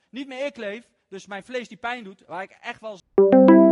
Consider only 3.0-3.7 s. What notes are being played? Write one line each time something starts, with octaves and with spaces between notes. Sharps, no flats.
G3
C4
E4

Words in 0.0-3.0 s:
Niet meer ik leef, dus mijn vlees die pijn doet, waar ik echt wel eens